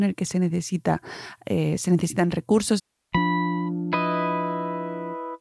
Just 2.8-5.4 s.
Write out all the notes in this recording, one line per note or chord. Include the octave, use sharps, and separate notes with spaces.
F3 D4 B5
E4 B4 D#5